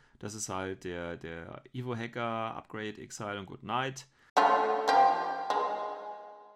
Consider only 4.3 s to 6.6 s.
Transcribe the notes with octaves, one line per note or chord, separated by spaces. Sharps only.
A3 C#4 F4
F3 G4
G#3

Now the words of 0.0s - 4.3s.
das ist halt der, der Evo-Hacker, Upgrade, Exile und Good Night.